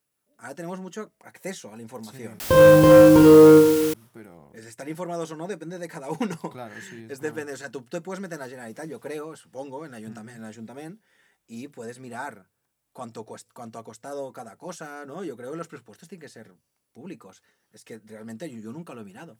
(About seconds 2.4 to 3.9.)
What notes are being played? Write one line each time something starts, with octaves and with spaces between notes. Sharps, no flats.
G#2 D#3 C5
C5
A#4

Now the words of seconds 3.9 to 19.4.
Sí, pero. Es estar informados o no depende de cada uno. Claro, sí. Es como- depende, o sea, tú te puedes meter en la Generalitat, yo creo, supongo, en el ayuntamiento, en el ayuntamiento y puedes mirar cuánto, cuánto ha costado cada cosa, ¿no? Yo creo que los presupuestos tienen que ser públicos. Es que realmente yo, yo nunca lo he mirado.